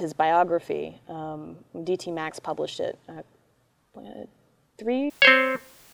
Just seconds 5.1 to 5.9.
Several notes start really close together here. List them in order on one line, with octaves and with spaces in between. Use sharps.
C#5 C5 C4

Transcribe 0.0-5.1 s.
his biography, um, DT Max published it uh, three